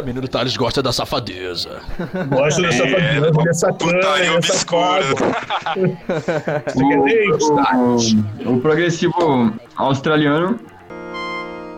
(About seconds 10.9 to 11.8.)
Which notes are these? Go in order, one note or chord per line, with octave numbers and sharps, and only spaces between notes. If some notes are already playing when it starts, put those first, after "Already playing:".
Already playing: F3 A#3 D#4
C6